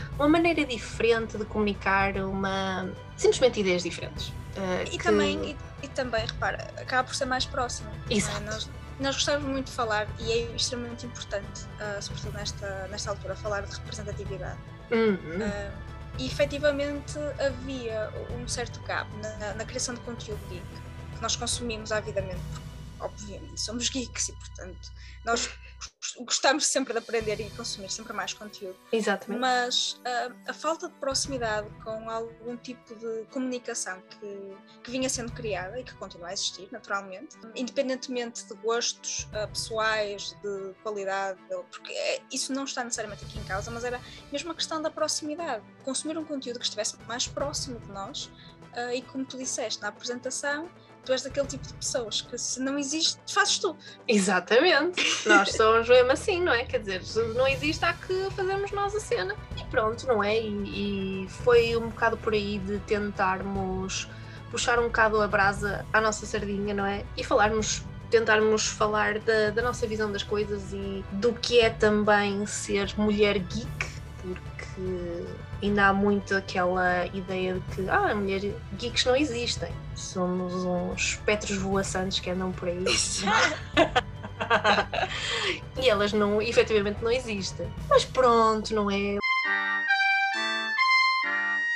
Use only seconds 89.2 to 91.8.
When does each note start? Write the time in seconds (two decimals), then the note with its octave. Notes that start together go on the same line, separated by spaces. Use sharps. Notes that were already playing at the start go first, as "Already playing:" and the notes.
Already playing: C6
89.44 G3 D4 G4 A#5
89.88 G5
90.33 A3 E4 G4 A5
90.78 C6
91.22 G3 D4 F4 A#5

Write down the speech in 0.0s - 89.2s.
uma maneira diferente de comunicar, uma simplesmente ideias diferentes. eh, E que- também, e, e também, repara, acaba por ser mais próximo. é? Exato. Nós, nós gostamos muito de falar e é extremamente importante, ah, sobretudo nesta, nesta altura, falar de representatividade. Uhum. Ah, e efetivamente havia um certo gap na, na criação de conteúdo geek que nós consumimos avidamente, porque obviamente somos geeks e portanto nós gostamos sempre de aprender e consumir sempre mais conteúdo. Exatamente. Mas ah, a falta de proximidade com algum tipo de comunicação que, que vinha sendo criada e que continua a existir, naturalmente, independentemente de gostos ah, pessoais, de qualidade, porque é- isso não está necessariamente aqui em causa, mas era mesmo a questão da proximidade. Consumir um conteúdo que estivesse mais próximo de nós ah, e, como tu disseste na apresentação, tu és daquele tipo de pessoas que se não existe, fazes tu. Exatamente. Nós somos mesmo assim, não é? Quer dizer, se não existe, há que fazermos nós a cena. E pronto, não é? E, e foi um bocado por aí de tentarmos puxar um bocado a brasa à nossa sardinha, não é? E falarmos, tentarmos falar da, da nossa visão das coisas e do que é também ser mulher geek, porque ainda há muito aquela ideia de que ah, mulher geeks não existem. Somos uns espectros voaçantes que andam por aí. e elas não, efetivamente não existem. Mas pronto, não é?